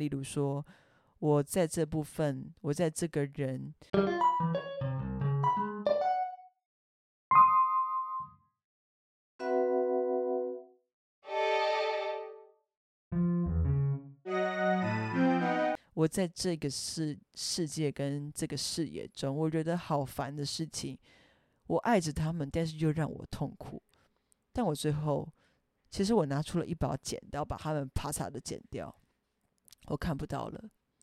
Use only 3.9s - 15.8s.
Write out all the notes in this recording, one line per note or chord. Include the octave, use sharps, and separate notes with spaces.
G3
F4
B5
E3
C#5
C3
C2
C#3
B5
G#3
D5
F#5
C6 D#6
C4 F#4 B4 E5 F#5 B5
G4 A4 D5 D#5
F3
E2
C#3
F#3 D#5 F#5 A#6
A2 A5 B5 D#7
F3 C4 G5 G6
B3 D#4 D#5 F#5 G5